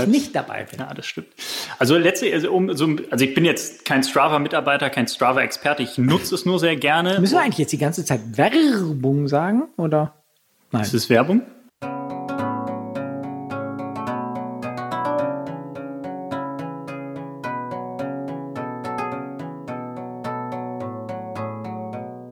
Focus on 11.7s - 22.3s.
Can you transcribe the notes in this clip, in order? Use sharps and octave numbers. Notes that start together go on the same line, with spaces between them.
C#3 B3
F#3
C#4
A2 B3
F#3
C#3
F#3
A2 C#4
F#3
A3
B2 B3
F#3
B2 G#4
F#4
F#3 E4
D4
C#3
E3
C#3
F#3
C#3 E4
E3
C#3 G#4
E3
B2 B4
F#3
C#3
E3
B2 A4
F#3 A4
G#4
C#3
E3
B2 A4
F#3
B2 A4
F#3
A2
F#3
A2 G#4
F#3
B2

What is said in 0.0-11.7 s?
ich bist. nicht dabei bin. Ja, das stimmt. Also letztlich, also, um, so, also ich bin jetzt kein Strava-Mitarbeiter, kein Strava-Experte. Ich nutze es nur sehr gerne. Müssen wir eigentlich jetzt die ganze Zeit Werbung sagen? Oder? Nein. Ist es Werbung?